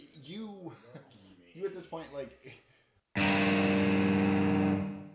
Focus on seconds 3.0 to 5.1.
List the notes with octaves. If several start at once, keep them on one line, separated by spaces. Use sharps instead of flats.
G2 D#3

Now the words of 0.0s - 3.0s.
you you at this point like